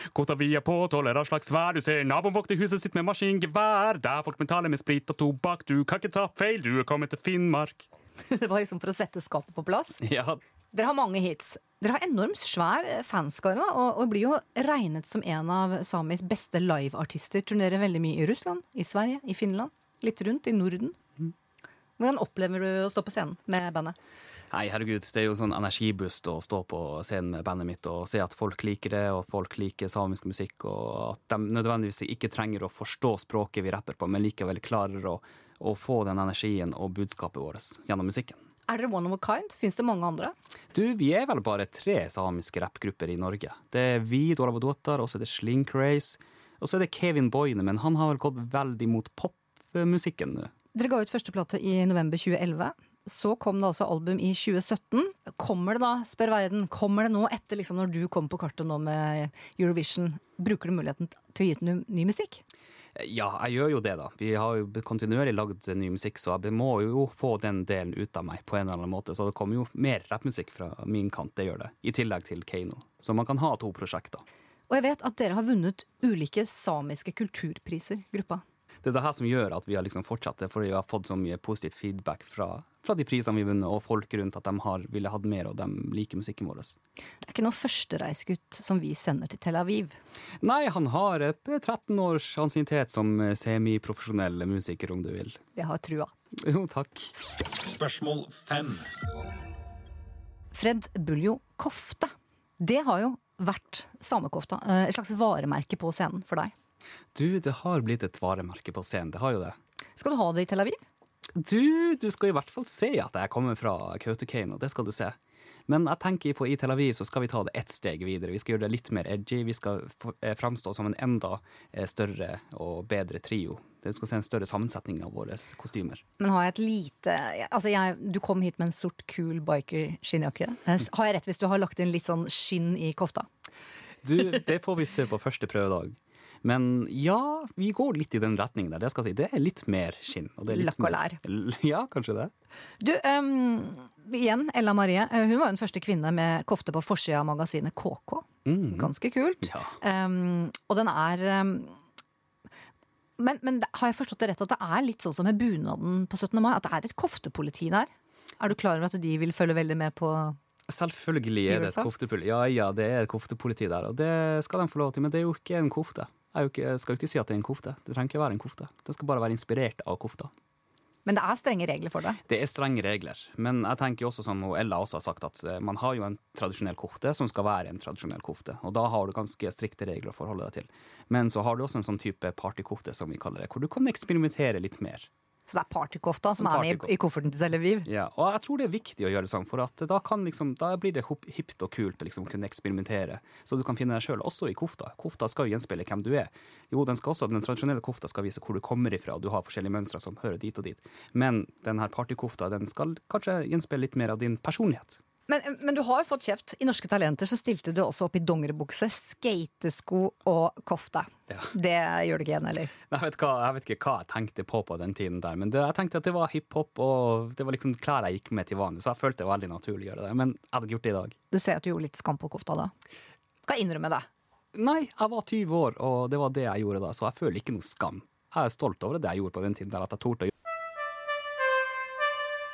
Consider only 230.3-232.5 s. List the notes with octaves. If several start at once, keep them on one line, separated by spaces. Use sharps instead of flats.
E5
D5
D5
C5
D5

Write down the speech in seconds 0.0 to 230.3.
Kota vi er på, tåler all slags vær, du ser naboen våkne huset sitt med maskingevær. Der folk betaler med sprit og tobakk, du kan ikke ta feil, du er kommet til Finnmark. Det var liksom for å sette skapet på plass. Ja, Dere har mange hits. Dere har enormt svær eh, fanskare og, og blir jo regnet som en av Samis beste liveartister. Turnerer veldig mye i Russland, i Sverige, i Finland. Litt rundt i Norden. Hvordan opplever du å stå på scenen med bandet? Nei, herregud, det er jo sånn energiboost å stå på scenen med bandet mitt og se at folk liker det, og at folk liker samisk musikk, og at de nødvendigvis ikke trenger å forstå språket vi rapper på, men likevel klarer å, å få den energien og budskapet vårt gjennom musikken. Er dere one of a kind? Fins det mange andre? Du, vi er vel bare tre samiske rappgrupper i Norge. Det er vi, Dolav og Dotar, og så er det Slink Race, og så er det Kevin Boyne, men han har vel gått veldig mot popmusikken nå. Dere ga ut første plate i november 2011. Så kom det altså album i 2017. Kommer det da, spør verden, kommer det nå etter liksom når du kom på kartet nå med Eurovision? Bruker du muligheten til å gi ut ny, ny musikk? Ja, jeg gjør jo det, da. Vi har jo kontinuerlig lagd ny musikk, så jeg må jo få den delen ut av meg på en eller annen måte. Så det kommer jo mer rappmusikk fra min kant, det gjør det. I tillegg til Keiino. Så man kan ha to prosjekter. Og jeg vet at dere har vunnet ulike samiske kulturpriser, gruppa. Det er det her som gjør at vi har liksom fortsatt det, fordi vi har fått så mye positiv feedback fra, fra de prisene vi har vunnet, og folk rundt at de har ville hatt mer, og de liker musikken vår. Det er ikke noen førstereisgutt som vi sender til Tel Aviv. Nei, han har et 13 års ansiennitet som semiprofesjonell musiker, om du vil. Jeg har trua. Jo, takk. Spørsmål 5. Fred Buljo kofte. Det har jo vært samekofta. eh, Et slags varemerke på scenen for deg. Du, det har blitt et varemerke på scenen, det har jo det. Skal du ha det i Tel Aviv? Du, du skal i hvert fall se at jeg kommer fra Kautokeino, det skal du se. Men jeg tenker på i Tel Aviv så skal vi ta det ett steg videre. Vi skal gjøre det litt mer edgy. Vi skal eh, framstå som en enda eh, større og bedre trio. Du skal se en større sammensetning av våre kostymer. Men har jeg et lite Altså, jeg, du kom hit med en sort, kul biker-skinnjakke. Eh, Har jeg rett hvis du har lagt inn litt sånn skinn i kofta? Du, det får vi se på første prøvedag. Men ja, vi går litt i den retningen der. Det skal jeg si. Det er litt mer skinn. Og Lakk og lær. Ja, kanskje det. Du, um, igjen, Ella Marie. eh, Hun var den første kvinne med kofte på forsida av magasinet KK. Ganske kult. Ja. Um, og den er um, men, men har jeg forstått det rett at det er litt sånn som med bunaden på 17. mai? At det er et koftepoliti der? Er du klar over at de vil følge veldig med på Selvfølgelig er det et koftepoliti. Ja, ja, det er et koftepoliti der, og det skal de få lov til. Men det er jo ikke en kofte. Jo ikke, skal jo ikke si at det er en kofte. Det trenger ikke være en kofte. Det skal bare være inspirert av kofta. Men det er strenge regler for det. Det er strenge regler, men jeg tenker jo også som Ella også har sagt, at eh, man har jo en tradisjonell kofte som skal være en tradisjonell kofte, og da har du ganske strikte regler å forholde deg til. Men så har du også en sånn type partykofte, som vi kaller det, hvor du kan eksperimentere litt mer. Så det er partykofta som er med i, i kofferten til Tel Aviv. Ja, og jeg tror det er viktig å gjøre sånn, for da, kan liksom, da blir det hipt og kult å liksom kunne eksperimentere. Så du kan finne deg sjøl også i kofta. Kofta skal jo gjenspeile hvem du er. Jo, den, også, den tradisjonelle kofta skal vise hvor du kommer ifra, og du har forskjellige mønstre som hører dit og dit. Men denne partykofta den skal kanskje gjenspeile litt mer av din personlighet. Men, men du har fått kjeft. I Norske Talenter så stilte du også opp i dongeribukse, skatesko og kofte. Ja. Det gjør du ikke igjen, eller? Jeg vet, hva, jeg vet ikke hva jeg tenkte på på den tiden der, men det, jeg tenkte at det var hiphop, og det var liksom klær jeg gikk med til vanlig, så jeg følte det var veldig naturlig å gjøre det. Men jeg hadde ikke gjort det i dag. Du ser at du gjorde litt skam på kofta da. Skal innrømme det. Nei, jeg var 20 år, og det var det jeg gjorde da, så jeg føler ikke noe skam. Jeg er stolt over det jeg gjorde på den tiden der, at jeg torde å